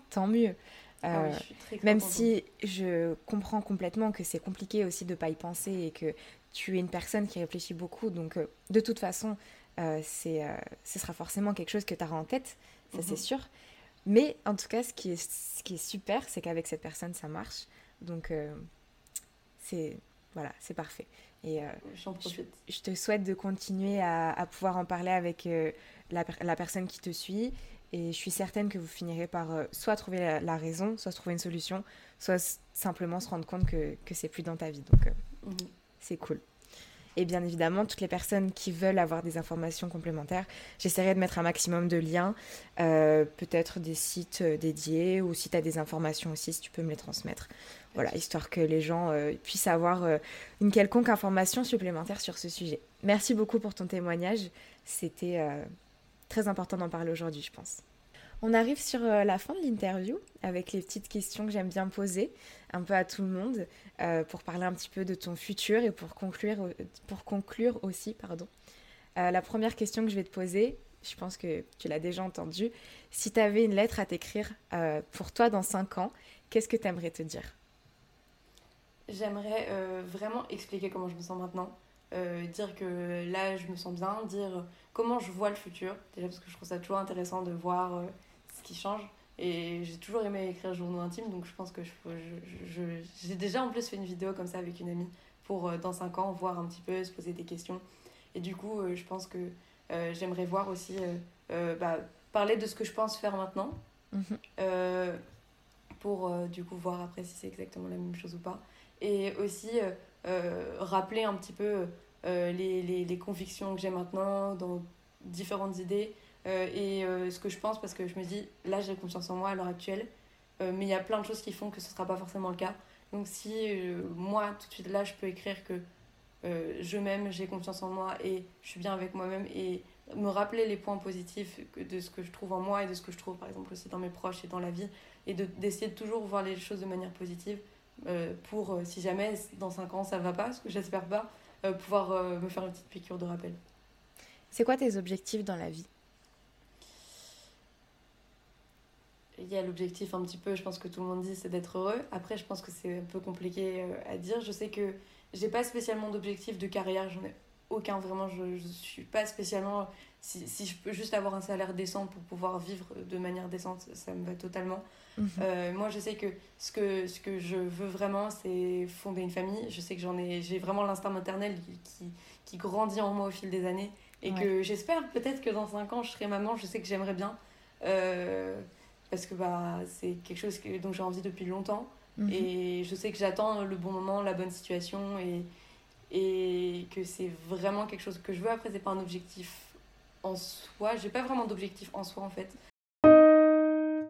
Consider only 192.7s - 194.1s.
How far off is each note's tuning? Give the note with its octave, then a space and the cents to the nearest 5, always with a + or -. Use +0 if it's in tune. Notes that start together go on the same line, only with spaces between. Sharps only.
D#4 +0 D#5 +0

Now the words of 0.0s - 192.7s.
tant mieux. Ah même si je comprends complètement que c'est compliqué aussi de pas y penser et que tu es une personne qui réfléchit beaucoup, donc de toute façon, c'est, ce sera forcément quelque chose que tu auras en tête ça c'est mhm. sûr. Mais en tout cas, ce qui est, ce qui est super, c'est qu'avec cette personne, ça marche. Donc, euh, c'est voilà, c'est parfait. Et euh, Je, te souhaite de continuer à, à pouvoir en parler avec euh, la, la, personne qui te suit. Et je suis certaine que vous finirez par soit trouver la, raison, soit trouver une solution, soit simplement se rendre compte que, que c'est plus dans ta vie. Donc, mhm. c'est cool. Et bien évidemment, toutes les personnes qui veulent avoir des informations complémentaires, j'essaierai de mettre un maximum de liens, euh, peut-être des sites euh, dédiés ou si tu as des informations aussi, si tu peux me les transmettre. Voilà, histoire que les gens euh, puissent avoir une quelconque information supplémentaire sur ce sujet. Merci beaucoup pour ton témoignage. C'était très important d'en parler aujourd'hui, je pense. On arrive sur euh, la fin de l'interview avec les petites questions que j'aime bien poser un peu à tout le monde euh, pour parler un petit peu de ton futur et pour conclure, euh, pour conclure aussi. Pardon. la première question que je vais te poser, je pense que tu l'as déjà entendue, si tu avais une lettre à t'écrire pour toi dans 5 ans, qu'est-ce que tu aimerais te dire? J'aimerais vraiment expliquer comment je me sens maintenant. dire que là je me sens bien, dire comment je vois le futur, déjà parce que je trouve ça toujours intéressant de voir qui change. Et j'ai toujours aimé écrire journaux intimes, donc je pense que je, je, j'ai déjà en plus fait une vidéo comme ça avec une amie pour euh, dans 5 ans voir un petit peu, se poser des questions. Et du coup, euh, je pense que euh, j'aimerais voir aussi, bah, parler de ce que je pense faire maintenant, mhm. pour du coup voir après si c'est exactement la même chose ou pas. Et aussi rappeler un petit peu les, les, les convictions que j'ai maintenant dans différentes idées et euh, ce que je pense, parce que je me dis, là j'ai confiance en moi à l'heure actuelle, euh, mais il y a plein de choses qui font que ce ne sera pas forcément le cas. Donc si moi, tout de suite là, je peux écrire que je m'aime, j'ai confiance en moi et je suis bien avec moi-même et me rappeler les points positifs de ce que je trouve en moi et de ce que je trouve par exemple aussi dans mes proches et dans la vie et d'essayer de, toujours voir les choses de manière positive pour si jamais dans 5 ans ça va pas, ce que j'espère pas, pouvoir me faire une petite piqûre de rappel. C'est quoi tes objectifs dans la vie? Il y a l'objectif un petit peu, je pense que tout le monde dit, c'est d'être heureux. Après, je pense que c'est un peu compliqué euh, à dire. Je sais que j'ai pas spécialement d'objectif de carrière, j'en ai aucun vraiment. Je, je suis pas spécialement. Si, si, je peux juste avoir un salaire décent pour pouvoir vivre de manière décente, ça me va totalement. Mhm. Euh, moi, je sais que ce, que ce que je veux vraiment, c'est fonder une famille. Je sais que j'en ai. J'ai vraiment l'instinct maternel qui, qui, grandit en moi au fil des années. Et que j'espère peut-être que dans 5 ans, je serai maman. Je sais que j'aimerais bien. Euh, parce que bah, c'est quelque chose que, dont j'ai envie depuis longtemps. Mhm. Et je sais que j'attends le bon moment, la bonne situation et, et que c'est vraiment quelque chose que je veux. Après, c'est pas un objectif en soi. J'ai pas vraiment d'objectif en soi en fait.